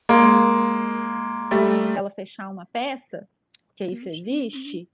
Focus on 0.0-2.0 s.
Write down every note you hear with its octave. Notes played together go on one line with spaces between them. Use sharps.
G#3 A#3
G3 A3